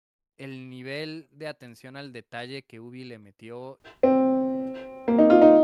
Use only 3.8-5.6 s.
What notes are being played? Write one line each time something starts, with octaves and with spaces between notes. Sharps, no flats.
C4
A#3
D#4
F4
D#4